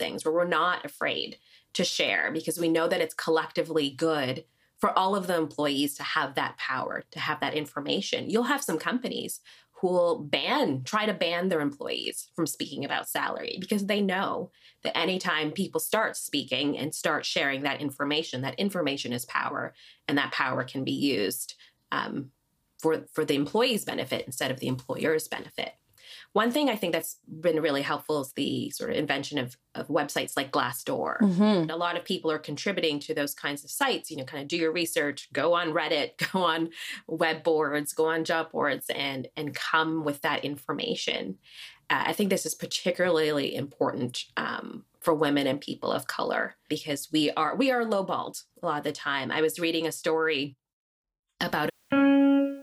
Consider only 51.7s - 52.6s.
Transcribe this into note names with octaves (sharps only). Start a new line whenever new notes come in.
C#4